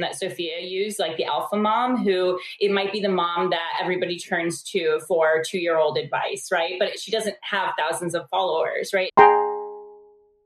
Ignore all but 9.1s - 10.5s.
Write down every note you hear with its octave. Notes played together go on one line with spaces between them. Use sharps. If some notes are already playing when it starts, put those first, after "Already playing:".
G#4 G5 A#5 C6